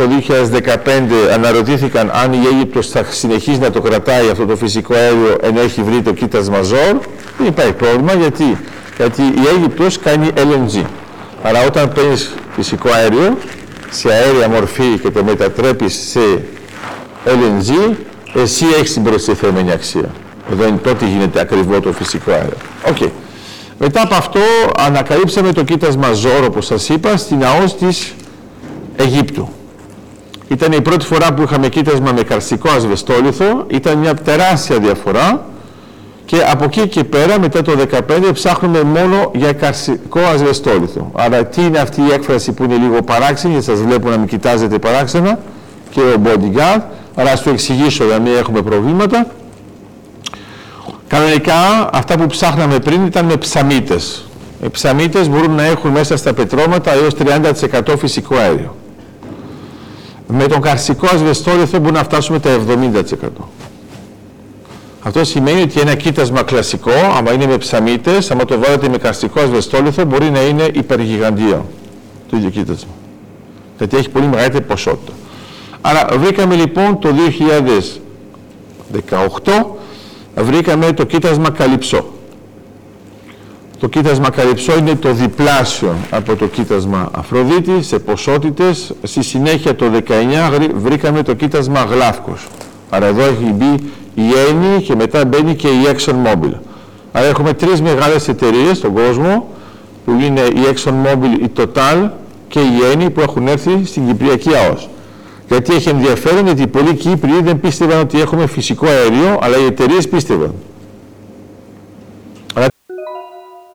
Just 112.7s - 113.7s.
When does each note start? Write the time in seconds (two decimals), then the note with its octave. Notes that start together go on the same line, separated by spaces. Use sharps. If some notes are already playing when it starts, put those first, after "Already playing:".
112.89 F#4
112.98 D#5
113.07 B5
113.15 F5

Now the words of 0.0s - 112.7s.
2015 αναρωτήθηκαν αν η Αίγυπτος θα συνεχίσει να το κρατάει αυτό το φυσικό αέριο ενώ έχει βρει το κοίτασμα ζώων. Δεν υπάρχει πρόβλημα γιατί, γιατί η Αίγυπτος κάνει LNG. Αλλά όταν παίρνεις φυσικό αέριο σε αέρια μορφή και το μετατρέπεις σε LNG, εσύ έχεις την προστιθέμενη αξία. Εδώ είναι τότε γίνεται ακριβό το φυσικό αέριο. Okay. Μετά από αυτό ανακαλύψαμε το κοίτασμα Ζώρο, όπως σας είπα, στην ΑΟΣ της Αιγύπτου. Ήταν η πρώτη φορά που είχαμε κοίτασμα με καρσικό ασβεστόλιθο, ήταν μια τεράστια διαφορά και από εκεί και πέρα μετά το 2015 ψάχνουμε μόνο για καρσικό ασβεστόλιθο. Άρα τι είναι αυτή η έκφραση που είναι λίγο παράξενη, σας βλέπω να μην κοιτάζετε παράξενα και ο bodyguard, αλλά ας το εξηγήσω για να μην έχουμε προβλήματα. Κανονικά αυτά που ψάχναμε πριν ήταν με ψαμίτες. Οι ψαμίτες μπορούν να έχουν μέσα στα πετρώματα έως 30% φυσικό αέριο. Με τον καρσικό ασβεστόλιθο μπορούμε να φτάσουμε τα 70%. Αυτό σημαίνει ότι ένα κοίτασμα κλασικό, άμα είναι με ψαμίτες, άμα το βάλετε με καρσικό ασβεστόλιθο, μπορεί να είναι υπεργιγαντίο το ίδιο κοίτασμα. Γιατί έχει πολύ μεγαλύτερη ποσότητα. Άρα βρήκαμε λοιπόν το 2018 βρήκαμε το κοίτασμα Καλυψό. Το κοίτασμα Καλυψό είναι το διπλάσιο από το κοίτασμα Αφροδίτη σε ποσότητες. Στη συνέχεια το 19 βρήκαμε το κοίτασμα Γλάφκος. Άρα εδώ έχει μπει η Eni και μετά μπαίνει και η ExxonMobil. Άρα έχουμε τρεις μεγάλες εταιρείες στον κόσμο που είναι η ExxonMobil, η Total και η Eni που έχουν έρθει στην Κυπριακή ΑΟΣ. Γιατί έχει ενδιαφέρον γιατί πολλοί Κύπροι δεν πίστευαν ότι έχουμε φυσικό αέριο, αλλά οι εταιρείες πίστευαν. Αλλά